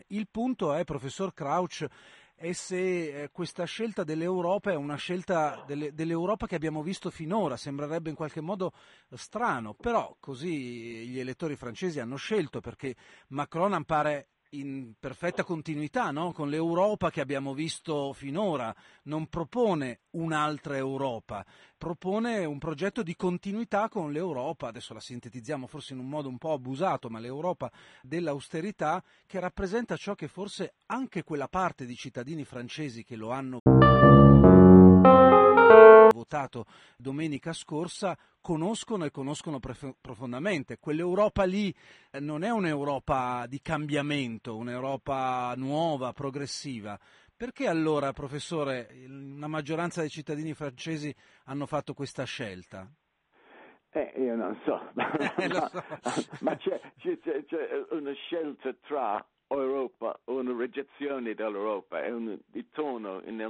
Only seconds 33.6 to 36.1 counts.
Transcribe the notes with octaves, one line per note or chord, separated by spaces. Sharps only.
C2
D5
C#2
F#2
C4
G#4
A#4
A3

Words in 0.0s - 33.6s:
Il punto è, professor Crouch, è se eh, questa scelta dell'Europa è una scelta delle, dell'Europa che abbiamo visto finora, sembrerebbe in qualche modo strano, però così gli elettori francesi hanno scelto perché Macron appare in perfetta continuità no? con l'Europa che abbiamo visto finora, non propone un'altra Europa, propone un progetto di continuità con l'Europa, adesso la sintetizziamo forse in un modo un po' abusato, ma l'Europa dell'austerità che rappresenta ciò che forse anche quella parte di cittadini francesi che lo hanno